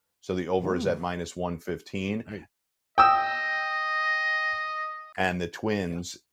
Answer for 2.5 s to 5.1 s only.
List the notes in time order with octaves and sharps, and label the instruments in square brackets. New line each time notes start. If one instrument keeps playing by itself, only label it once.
[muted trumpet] D#5 [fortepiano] G5 D#6 E6